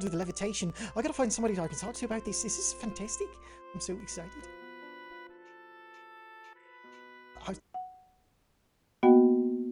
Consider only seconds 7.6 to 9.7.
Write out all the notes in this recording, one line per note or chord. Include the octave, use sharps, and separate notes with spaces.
F#5
A#3 B3 F#4 D#5 F#5 G5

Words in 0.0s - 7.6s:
with the levitation. I gotta find somebody I can talk to about this. This is fantastic. I'm so excited. I,